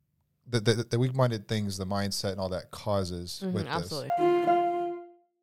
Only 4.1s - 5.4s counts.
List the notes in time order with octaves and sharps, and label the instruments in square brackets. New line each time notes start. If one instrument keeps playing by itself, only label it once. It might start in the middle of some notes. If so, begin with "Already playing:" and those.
Already playing: [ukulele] F5
[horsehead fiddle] F4
[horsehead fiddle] F4 [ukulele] F5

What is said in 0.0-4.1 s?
the, the, the weak minded things, the mindset and all that causes with absolutely.